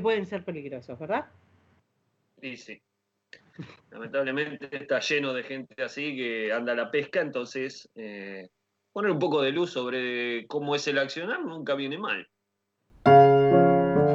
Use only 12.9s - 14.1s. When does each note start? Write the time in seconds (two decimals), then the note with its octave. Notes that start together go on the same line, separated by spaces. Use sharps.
13.06 C#3 F5
13.51 F3 C#4
13.95 D3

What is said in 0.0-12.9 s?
pueden ser peligrosos, ¿verdad? Sí, sí. Lamentablemente está lleno de gente así que anda a la pesca, entonces eh, poner un poco de luz sobre cómo es el accionar nunca viene mal.